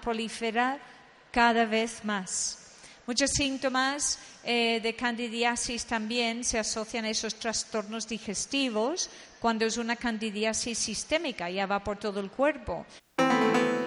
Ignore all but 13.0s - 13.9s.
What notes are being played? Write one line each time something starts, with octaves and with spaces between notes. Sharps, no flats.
E3 C4
A3 B3
A3
E3
B3